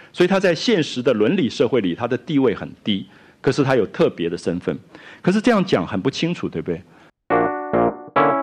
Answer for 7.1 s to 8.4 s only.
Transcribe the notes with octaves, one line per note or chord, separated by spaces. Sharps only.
A#1 A#2 A#3 D4 F#4
A#1 A#2 A#3
D3 A#3 C#4 E4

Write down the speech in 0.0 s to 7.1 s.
所以他在现实的伦理社会里，他的地位很低，可是他有特别的身份。可是这样讲很不清楚，对不对？